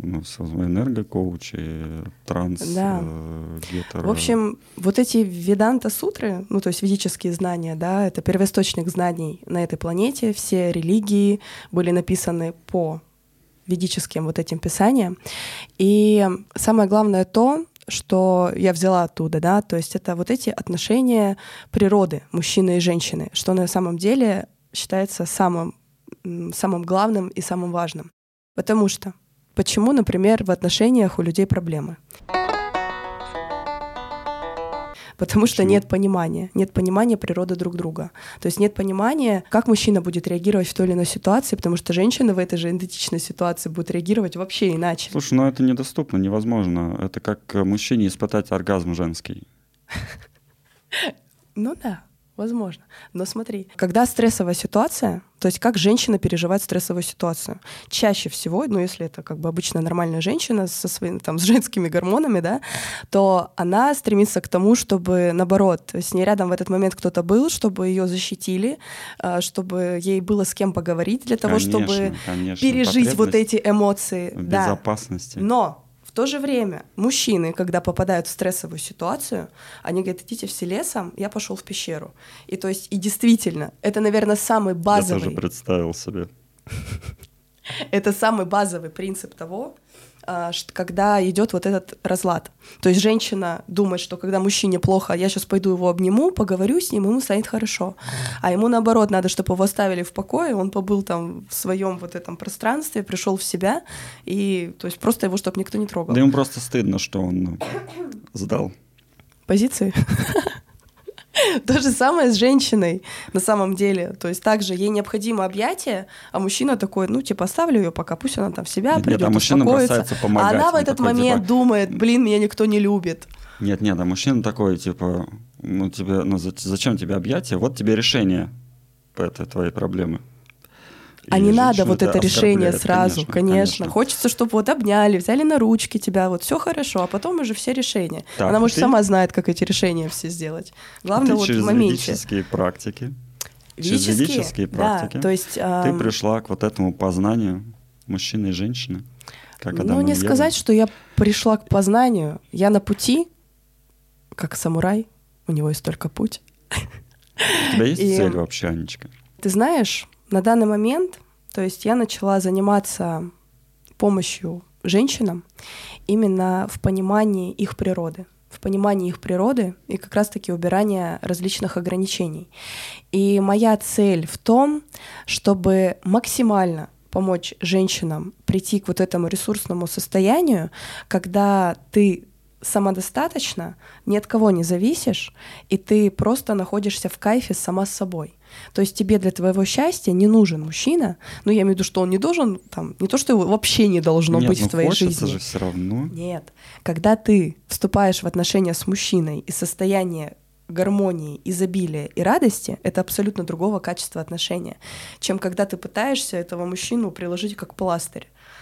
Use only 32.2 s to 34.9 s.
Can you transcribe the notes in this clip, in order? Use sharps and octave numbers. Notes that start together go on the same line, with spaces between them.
F#3
F#4
B3 A4
G#4
B3
F#3 F#4
B3
F#3
B3
E3
D4
D4
D4
B3
D4
D4
E3
E3
D4